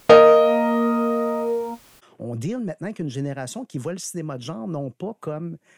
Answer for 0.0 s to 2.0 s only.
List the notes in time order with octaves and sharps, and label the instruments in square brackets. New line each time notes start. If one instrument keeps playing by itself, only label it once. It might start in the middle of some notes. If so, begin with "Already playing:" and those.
[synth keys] A#3 A#4 [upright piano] D#5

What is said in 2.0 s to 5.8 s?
on deal maintenant qu'une génération qui voit le cinéma de genre non pas comme...